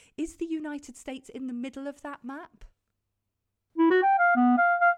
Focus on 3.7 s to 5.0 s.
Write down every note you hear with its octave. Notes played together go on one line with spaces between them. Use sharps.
E4
F#4
G5
F5
B3
F5
F5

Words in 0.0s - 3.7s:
is the United States in the middle of that map?